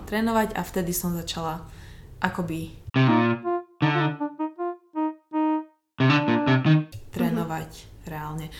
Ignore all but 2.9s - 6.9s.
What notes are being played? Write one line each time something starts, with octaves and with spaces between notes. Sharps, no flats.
C3
A#2 D#4
F4
D3 D#4
F4
D#4
D4
D#4
F4
D#4
D#4
C3
D3 D4
A#2
C3
D#3